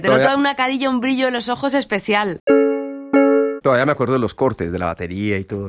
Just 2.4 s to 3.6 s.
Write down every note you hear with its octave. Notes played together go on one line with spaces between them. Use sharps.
C#4 A4 C#5
C#4 A4 C#5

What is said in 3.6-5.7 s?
Todavía me acuerdo de los cortes, de la batería y todo.